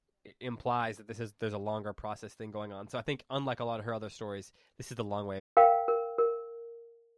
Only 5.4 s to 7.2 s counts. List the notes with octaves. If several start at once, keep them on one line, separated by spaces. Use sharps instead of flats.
A#4 F5 G5
A#4
A#4